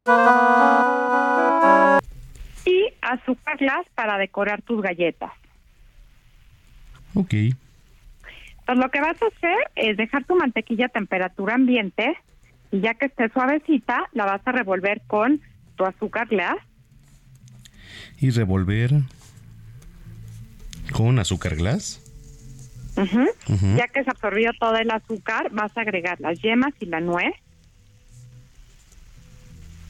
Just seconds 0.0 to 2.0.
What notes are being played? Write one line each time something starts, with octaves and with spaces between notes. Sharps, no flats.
A#3 B4
C5
B3 B4
A#3
C#4
C#4
C#4
E4
G3 C#4 C#5